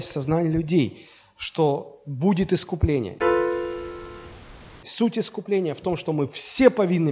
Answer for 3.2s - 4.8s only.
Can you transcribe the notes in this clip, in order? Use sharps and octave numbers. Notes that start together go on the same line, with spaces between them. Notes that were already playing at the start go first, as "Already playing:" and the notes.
F4 A4 B4